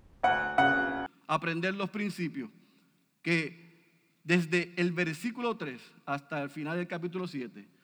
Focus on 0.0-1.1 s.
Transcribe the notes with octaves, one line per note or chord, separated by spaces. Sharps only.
D2 F#5
C#3 F#5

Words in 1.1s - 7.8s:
a aprender los principios que desde el versículo 3 hasta el final del capítulo 7